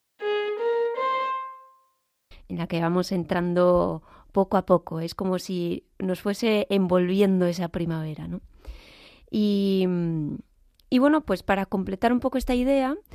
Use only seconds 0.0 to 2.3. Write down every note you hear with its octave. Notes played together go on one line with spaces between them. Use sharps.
G#4
A#4
C5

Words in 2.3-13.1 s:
en la que vamos entrando poco a poco. Es como si nos fuese envolviendo esa primavera. ¿no? Y, bueno, pues para completar un poco esta idea,